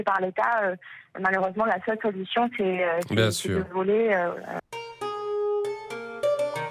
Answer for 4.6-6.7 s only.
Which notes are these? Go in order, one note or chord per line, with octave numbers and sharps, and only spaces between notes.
A#4
G#4
A4
A#3
D5
D4
D#3